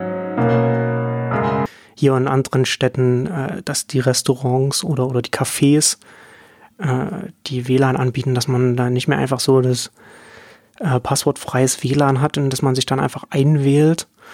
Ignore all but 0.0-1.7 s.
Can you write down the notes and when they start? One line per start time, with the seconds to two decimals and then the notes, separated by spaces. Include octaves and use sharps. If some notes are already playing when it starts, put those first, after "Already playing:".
Already playing: G#2 F#3 C#4
0.37 B2 A#3 C#4
1.31 F#2 C#3 G#3